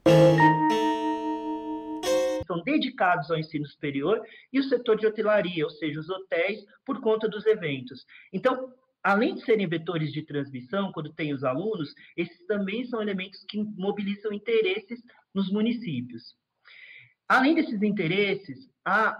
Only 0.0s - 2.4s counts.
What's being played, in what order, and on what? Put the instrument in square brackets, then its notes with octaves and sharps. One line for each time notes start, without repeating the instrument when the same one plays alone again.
[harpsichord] D#3 A3 C#4 [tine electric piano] E4 C5
[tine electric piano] D#4 A#5 A#6
[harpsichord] A3
F#4 C5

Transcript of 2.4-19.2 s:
são dedicados ao ensino superior, e o setor de hotelaria, ou seja, os hotéis, por conta dos eventos. Então, além de serem vetores de transmissão, quando tem os alunos, esses também são elementos que mobilizam interesses nos municípios. Além desses interesses, há